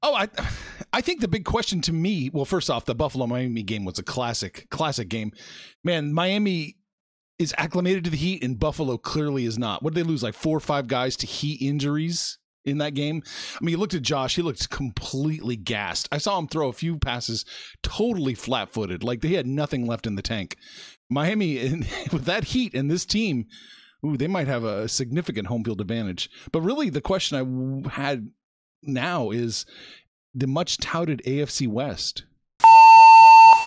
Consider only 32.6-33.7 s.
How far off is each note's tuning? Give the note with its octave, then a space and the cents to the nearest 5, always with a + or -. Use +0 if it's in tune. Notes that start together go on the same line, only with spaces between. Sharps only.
A5 +35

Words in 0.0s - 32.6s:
Oh, I I think the big question to me, well, first off, the Buffalo Miami game was a classic classic game. Man, Miami is acclimated to the heat, and Buffalo clearly is not. What did they lose? Like four or five guys to heat injuries in that game. I mean, you looked at Josh; he looked completely gassed. I saw him throw a few passes totally flat footed, like they had nothing left in the tank. Miami, with that heat and this team ooh, they might have a significant home field advantage. But really, the question I had now is the much touted AFC West,